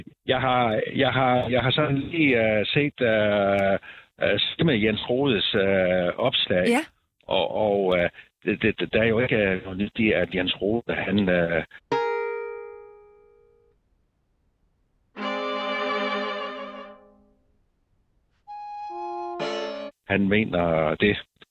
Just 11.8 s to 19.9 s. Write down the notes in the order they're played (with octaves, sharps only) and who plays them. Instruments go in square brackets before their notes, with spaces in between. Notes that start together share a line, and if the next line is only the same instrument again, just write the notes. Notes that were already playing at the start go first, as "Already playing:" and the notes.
[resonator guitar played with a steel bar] G#4 A#4
[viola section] G#3 C4 D5
[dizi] G#5
[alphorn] F4
[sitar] G#3 C#4 D5 [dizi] A4